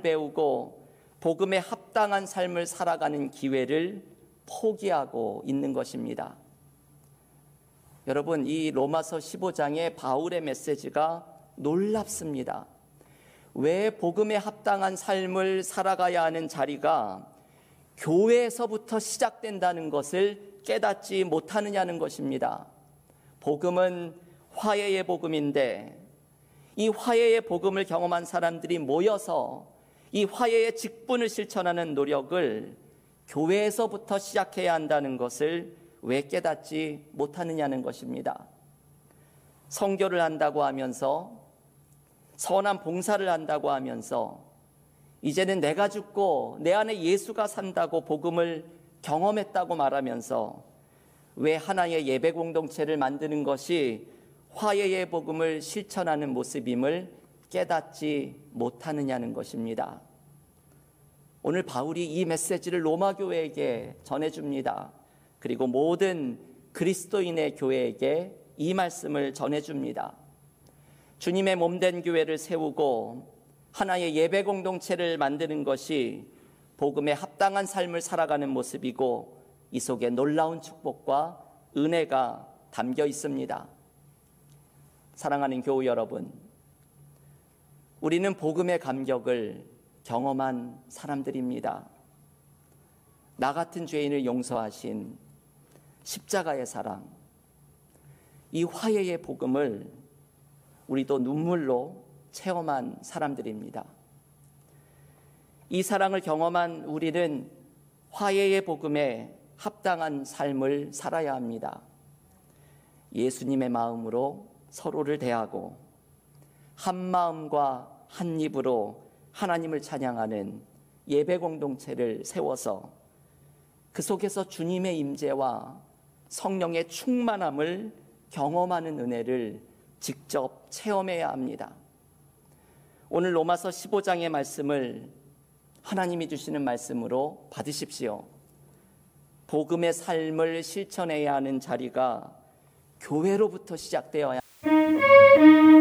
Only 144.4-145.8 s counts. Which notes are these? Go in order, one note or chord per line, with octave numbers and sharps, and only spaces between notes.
D#4
C#5
D#4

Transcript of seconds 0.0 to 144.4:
배우고 복음에 합당한 삶을 살아가는 기회를 포기하고 있는 것입니다. 여러분, 이 로마서 15장의 바울의 메시지가 놀랍습니다. 왜 복음에 합당한 삶을 살아가야 하는 자리가 교회에서부터 시작된다는 것을 깨닫지 못하느냐는 것입니다. 복음은 화해의 복음인데 이 화해의 복음을 경험한 사람들이 모여서 이 화해의 직분을 실천하는 노력을 교회에서부터 시작해야 한다는 것을 왜 깨닫지 못하느냐는 것입니다. 성교를 한다고 하면서 선한 봉사를 한다고 하면서 이제는 내가 죽고 내 안에 예수가 산다고 복음을 경험했다고 말하면서 왜 하나의 예배 공동체를 만드는 것이 화해의 복음을 실천하는 모습임을 깨닫지 못하느냐는 것입니다. 오늘 바울이 이 메시지를 로마 교회에게 전해줍니다. 그리고 모든 그리스도인의 교회에게 이 말씀을 전해줍니다. 주님의 몸된 교회를 세우고 하나의 예배 공동체를 만드는 것이 복음에 합당한 삶을 살아가는 모습이고 이 속에 놀라운 축복과 은혜가 담겨 있습니다. 사랑하는 교우 여러분, 우리는 복음의 감격을 경험한 사람들입니다. 나 같은 죄인을 용서하신 십자가의 사랑, 이 화해의 복음을 우리도 눈물로 체험한 사람들입니다. 이 사랑을 경험한 우리는 화해의 복음에 합당한 삶을 살아야 합니다. 예수님의 마음으로 서로를 대하고 한 마음과 한 입으로 하나님을 찬양하는 예배 공동체를 세워서 그 속에서 주님의 임재와 성령의 충만함을 경험하는 은혜를 직접 체험해야 합니다. 오늘 로마서 15장의 말씀을 하나님이 주시는 말씀으로 받으십시오. 복음의 삶을 실천해야 하는 자리가 교회로부터 시작되어야